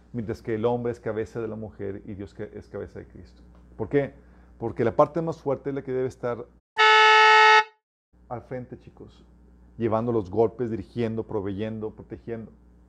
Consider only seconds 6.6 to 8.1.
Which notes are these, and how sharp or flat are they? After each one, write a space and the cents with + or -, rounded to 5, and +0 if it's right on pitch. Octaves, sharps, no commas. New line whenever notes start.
A4 -25 F#5 +0 A#5 +0